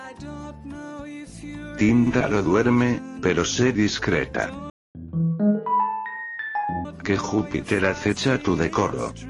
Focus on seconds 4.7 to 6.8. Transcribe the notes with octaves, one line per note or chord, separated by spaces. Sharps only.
E2
E3
G#3
A4
B5
A5
A#6
A6
G#5
F2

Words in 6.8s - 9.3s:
Que Júpiter acecha tu decoro.